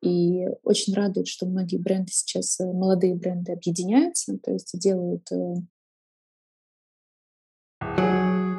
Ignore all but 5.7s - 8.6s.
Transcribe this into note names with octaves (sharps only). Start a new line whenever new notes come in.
D1
F#3 G#4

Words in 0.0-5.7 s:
И очень радует, что многие бренды сейчас, э, молодые бренды объединяются, то есть делают